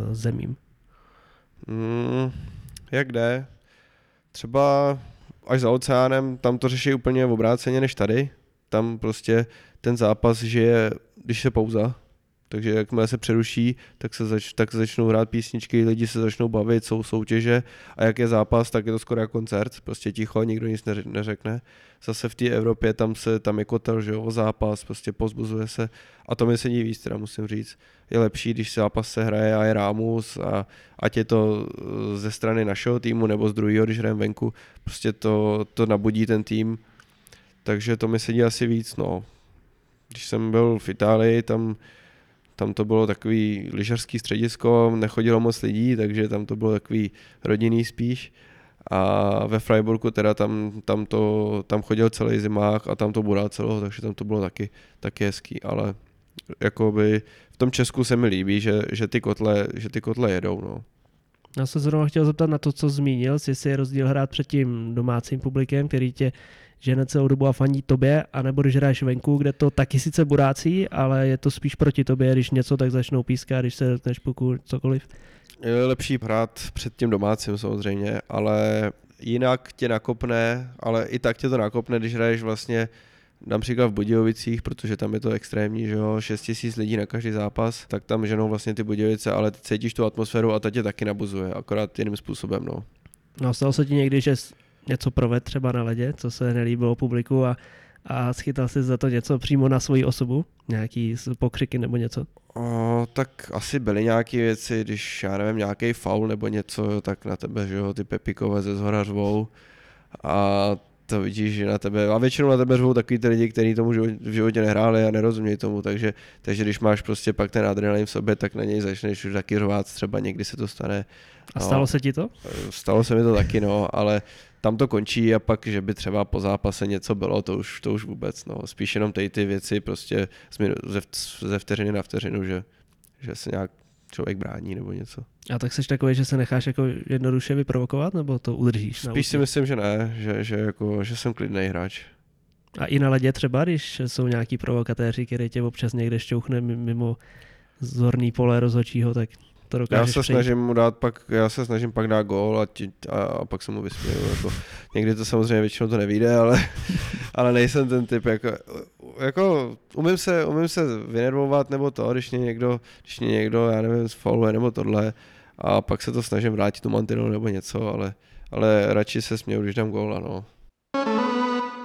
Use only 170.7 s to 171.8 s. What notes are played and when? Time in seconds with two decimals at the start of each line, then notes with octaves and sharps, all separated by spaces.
170.94 C#4
171.06 A3
171.18 B3